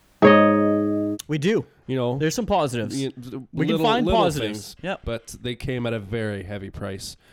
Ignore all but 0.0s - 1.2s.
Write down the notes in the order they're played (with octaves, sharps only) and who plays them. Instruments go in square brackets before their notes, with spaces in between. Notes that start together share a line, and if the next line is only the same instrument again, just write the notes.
[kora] G#2 C#5 D#5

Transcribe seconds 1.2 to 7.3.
we do. You know, There's some positives. you- We can find positives. but they came at a very heavy price,